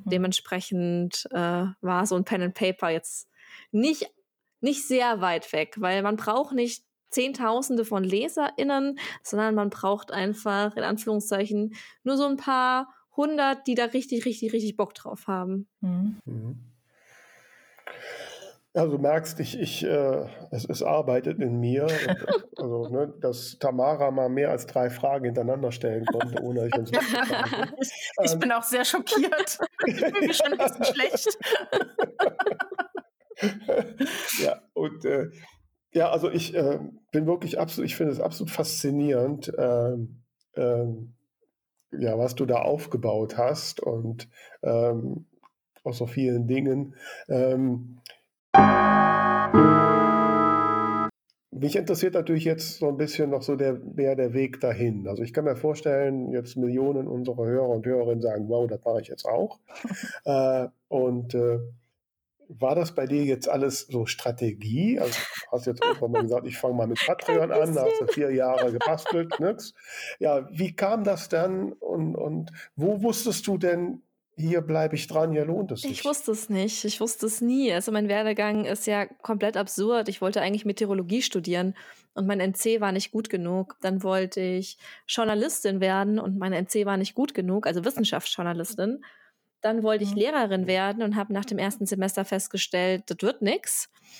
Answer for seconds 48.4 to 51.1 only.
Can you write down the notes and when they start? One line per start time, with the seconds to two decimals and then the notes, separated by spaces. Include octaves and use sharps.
48.54 G#1 F#4 D#5 G5 G#5
49.54 A2 D#3 E4 G#4 E5